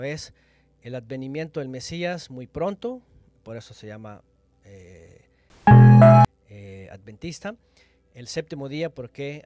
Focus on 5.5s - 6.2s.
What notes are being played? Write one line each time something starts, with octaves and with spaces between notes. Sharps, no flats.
B2 G#3 G#5
E5